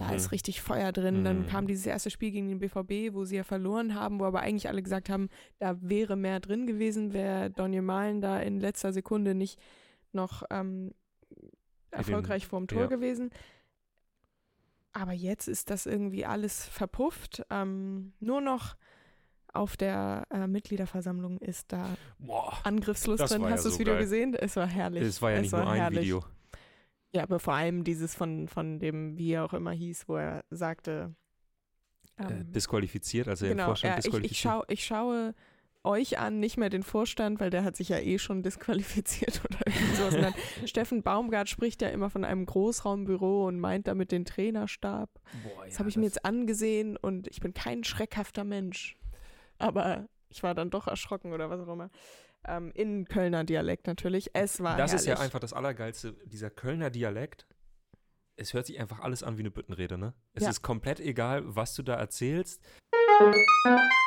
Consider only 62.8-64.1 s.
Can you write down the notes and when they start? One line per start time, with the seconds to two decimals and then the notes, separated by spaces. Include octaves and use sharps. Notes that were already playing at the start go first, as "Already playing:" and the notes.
62.93 A#4
63.08 G#4
63.20 G#3
63.33 C#7
63.48 D#6
63.65 B3
63.77 G5
63.90 C6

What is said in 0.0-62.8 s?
da ist richtig Feuer drin. Mhm. Dann kam dieses erste Spiel gegen den BVB, wo sie ja verloren haben, wo aber eigentlich alle gesagt haben, da wäre mehr drin gewesen, wäre Donny Malen da in letzter Sekunde nicht noch ähm, erfolgreich vorm Tor ja. gewesen. Aber jetzt ist das irgendwie alles verpufft. Ähm, nur noch auf der äh, Mitgliederversammlung ist da Boah, Angriffslust drin. Hast du das Video geil. gesehen? Es war herrlich. Es war ja es nicht nur ein herrlich. Video. Ja, aber vor allem dieses von, von dem, wie er auch immer hieß, wo er sagte. Äh, ähm, äh, disqualifiziert, also genau, im Vorstand ja, disqualifiziert. Ich, ich, schau, ich schaue euch an, nicht mehr den Vorstand, weil der hat sich ja eh schon disqualifiziert oder sowas. Und dann Steffen Baumgart spricht ja immer von einem Großraumbüro und meint damit den Trainerstab. Boah, ja, das habe ich das mir jetzt angesehen und ich bin kein schreckhafter Mensch. Aber ich war dann doch erschrocken oder was auch immer. Ähm, in Kölner Dialekt natürlich. Es war Das herrlich. ist ja einfach das Allergeilste. Dieser Kölner Dialekt es hört sich einfach alles an wie eine Büttenrede, ne? Es ja. ist komplett egal, was du da erzählst,